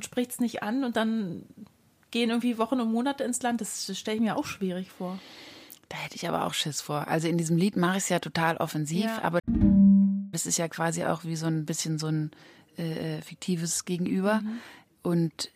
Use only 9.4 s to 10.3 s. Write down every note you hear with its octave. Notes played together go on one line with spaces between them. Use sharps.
A#3
D#4
G3